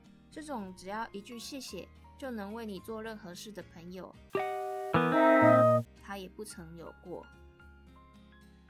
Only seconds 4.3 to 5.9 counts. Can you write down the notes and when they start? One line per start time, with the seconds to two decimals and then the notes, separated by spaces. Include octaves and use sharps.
4.35 G4 D#5 F#5
4.94 E3 B3 A#4 G#5
5.12 C4 D#4 E5
5.42 A#2 D#5